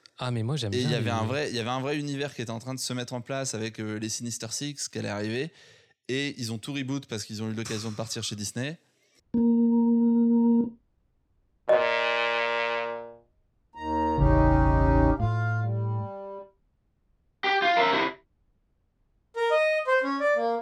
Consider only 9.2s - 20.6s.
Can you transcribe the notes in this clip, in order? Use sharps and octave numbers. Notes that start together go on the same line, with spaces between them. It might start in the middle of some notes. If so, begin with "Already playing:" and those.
A#3
A#2 D#5
D#2 D#3 A#5
E1 A1 C#3 C#4 D#4 G4
A2 F4 F5
G3
G4
F4
A#4 E5
C3 E4
A#4
D#5
C5
C#4
D5
A#3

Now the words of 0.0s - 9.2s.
Ah mais moi j'aime Et bien. il y avait un vrai, il y avait un vrai univers qui était en train de se mettre en place avec euh, les Sinister Six qui allait arriver. Et ils ont tout reboot parce qu'ils ont eu l'occasion de partir chez Disney.